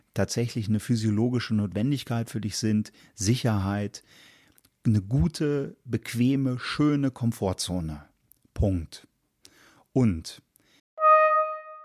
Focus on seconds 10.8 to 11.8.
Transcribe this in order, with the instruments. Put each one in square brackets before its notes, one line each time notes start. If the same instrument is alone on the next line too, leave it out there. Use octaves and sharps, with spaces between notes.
[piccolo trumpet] D#5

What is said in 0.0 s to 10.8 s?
tatsächlich eine physiologische Notwendigkeit für dich sind. Sicherheit, eine gute, bequeme, schöne Komfortzone. Punkt. Und